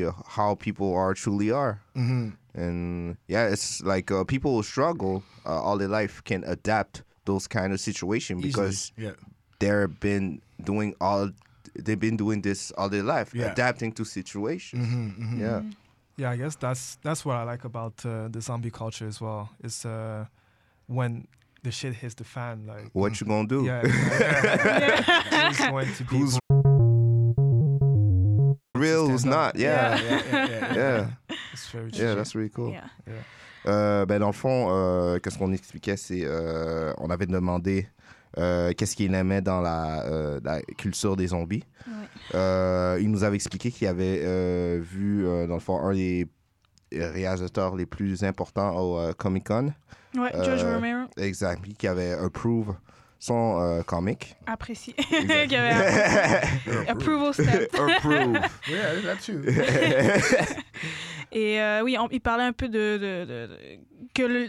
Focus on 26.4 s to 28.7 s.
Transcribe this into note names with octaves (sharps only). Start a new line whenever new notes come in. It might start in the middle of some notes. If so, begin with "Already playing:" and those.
C#3
C#3
A#2
C#3
A#2
D#3
C#3
C#3
G#2
F#2
G#2
C#3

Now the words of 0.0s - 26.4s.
uh, how people are truly are, Mm-hmm. and yeah, it's like uh, people who struggle uh, all their life can adapt those kind of situation Easily, because yeah. they've been doing all they've been doing this all their life, Yeah. adapting to situations. Mm-hmm, Yeah, Yeah, I guess that's that's what I like about uh, the zombie culture as well. Is uh, when the shit hits the fan, like what you gonna do? yeah, exactly. who's going to Who's